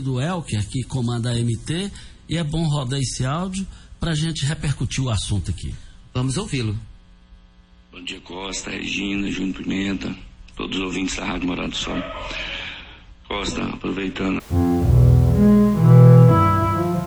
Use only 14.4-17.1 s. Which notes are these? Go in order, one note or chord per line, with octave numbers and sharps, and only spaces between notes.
F2
B1 E2
G#3
B2 E3
G2 E4
F3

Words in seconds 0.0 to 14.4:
do Elker que comanda a MT e é bom rodar esse áudio para a gente repercutir o assunto aqui. Vamos ouvi-lo. Bom dia, Costa, Regina, Júnior Pimenta, todos os ouvintes da Rádio Morado do Sol. Costa, aproveitando